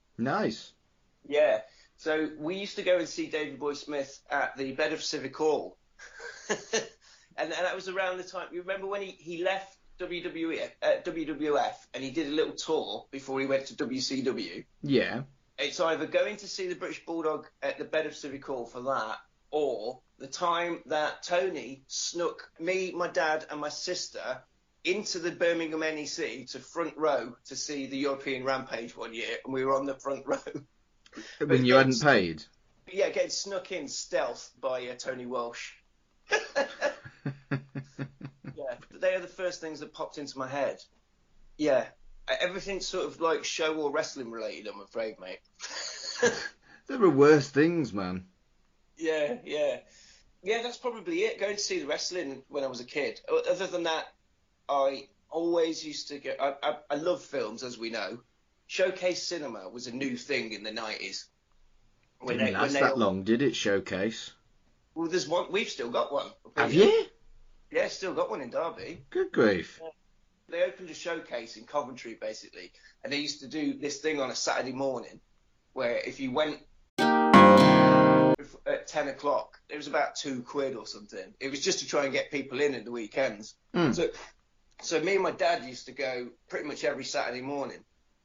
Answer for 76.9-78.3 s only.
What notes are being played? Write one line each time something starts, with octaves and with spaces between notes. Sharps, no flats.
A#3 D#4 G4
G2 F3 A#3 G#5
C3 D#3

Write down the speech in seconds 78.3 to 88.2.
at ten o'clock, it was about two quid or something. It was just to try and get people in at the weekends. Hmm. So, so me and my dad used to go pretty much every Saturday morning